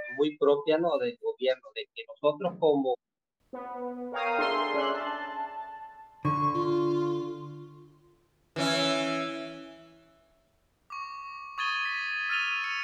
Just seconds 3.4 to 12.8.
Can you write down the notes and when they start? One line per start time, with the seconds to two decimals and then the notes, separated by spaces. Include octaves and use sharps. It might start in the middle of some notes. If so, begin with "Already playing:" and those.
3.53 B3
4.12 A#4 C#5 F5 G5 A#5 D#6
4.39 D4 G#4 A4 E5 C6
4.74 C#4 D5 E5 C6 F#6
4.94 A5
6.25 D3 C#6
6.54 F4
8.56 E3 C#4 E4
10.90 C#6 D6
11.58 C#6 D#6 G#6 A6 D#7 G7
11.85 B6
12.30 E6 F6 A6 D#7 F7 G7
12.64 C#7 D#7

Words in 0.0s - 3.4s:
muy propia, ¿no? del gobierno, de que nosotros como,